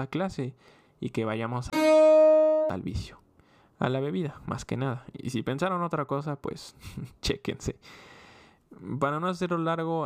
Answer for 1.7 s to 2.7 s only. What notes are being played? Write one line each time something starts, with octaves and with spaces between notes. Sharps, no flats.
D#4